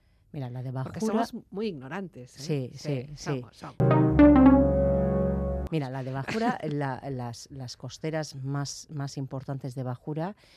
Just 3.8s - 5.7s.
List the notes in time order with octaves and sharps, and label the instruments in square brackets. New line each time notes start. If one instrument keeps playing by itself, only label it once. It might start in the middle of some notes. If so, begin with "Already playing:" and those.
Already playing: [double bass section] C3 D#3 F#3
[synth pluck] D#4
[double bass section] C#2 C#3 F#3 [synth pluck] D4
[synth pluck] C4
C#4